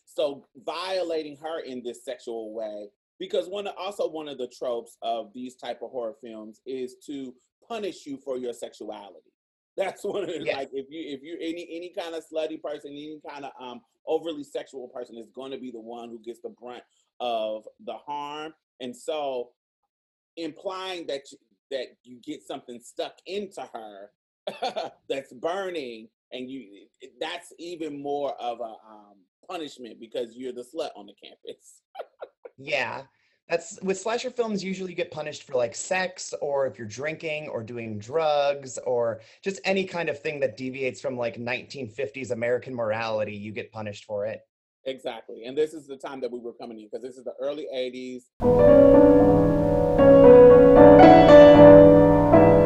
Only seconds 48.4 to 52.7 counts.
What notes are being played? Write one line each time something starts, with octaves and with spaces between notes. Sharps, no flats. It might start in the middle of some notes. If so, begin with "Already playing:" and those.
G#2 E3 B3 B4
D5
C#4 C#5
D4 D5
G#2 E3
G#2 E3 C#4 C#5
B3 B4
C#4 C#5
G#2 E3 D4 D5
F#5
E4 E5
D4 D5
G#2 E3 D4 D5
G#2 E3 E4 E5